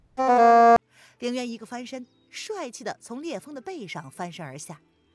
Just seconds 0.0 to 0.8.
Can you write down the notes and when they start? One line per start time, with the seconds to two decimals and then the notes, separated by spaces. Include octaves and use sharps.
0.18 C4
0.28 B3
0.37 A#3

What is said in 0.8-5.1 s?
凌渊一个翻身，帅气的从烈风的背上翻身而下，